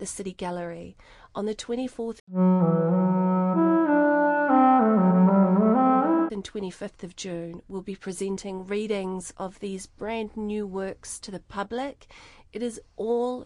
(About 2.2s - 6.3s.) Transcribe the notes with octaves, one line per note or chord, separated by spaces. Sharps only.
F#3
E3
F#3
E4
D4
C4
A3
F#3
F#3
G3
F#3
A3
C4
E4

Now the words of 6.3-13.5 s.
and 25th of June, we'll be presenting readings of these brand new works to the public. It is all